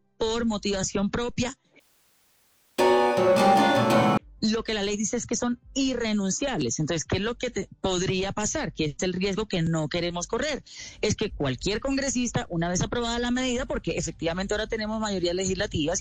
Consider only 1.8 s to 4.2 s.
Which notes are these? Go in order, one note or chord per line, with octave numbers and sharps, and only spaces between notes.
B3 F#4 D5 G#5 A#5
F2 F#3 A3
G#2 G3 G#3 A#3
C#4 D4 F4 A#4
B2 A3
E2 A2 C#3 G#3 A3 F#5